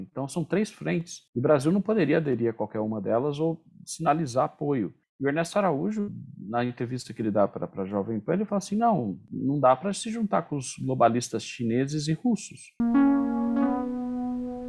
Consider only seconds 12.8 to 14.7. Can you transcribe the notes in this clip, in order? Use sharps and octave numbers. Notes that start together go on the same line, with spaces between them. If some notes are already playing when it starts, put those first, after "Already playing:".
Already playing: A#3
C#4
C#4
B3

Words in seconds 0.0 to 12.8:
Então, são três frentes. O Brasil não poderia aderir a qualquer uma delas ou sinalizar apoio. E o Ernesto Araújo, na entrevista que ele dá para a Jovem Pan, ele fala assim: não, não dá para se juntar com os globalistas chineses e russos.